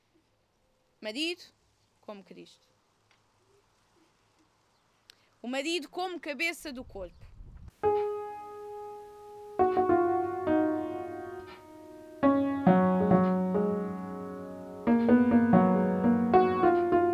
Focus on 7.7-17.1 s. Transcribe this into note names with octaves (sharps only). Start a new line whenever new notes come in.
G#4
F#4
F#4
F4
D#4
C#4
F#3
G#3
F#3
G#3
A#3
B3
A#3
F#3
G#3
A#3
F#4
F4
F4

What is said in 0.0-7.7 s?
Marido, como Cristo. O marido como cabeça do corpo.